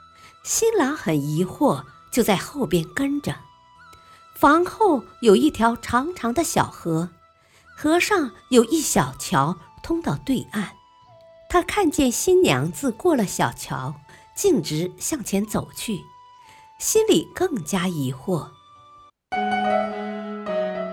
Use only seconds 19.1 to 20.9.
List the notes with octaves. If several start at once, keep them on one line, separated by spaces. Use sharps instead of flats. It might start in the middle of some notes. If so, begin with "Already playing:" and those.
G#3 F#5
F#5
D#5
E5
G#3
F#3 D#5
E5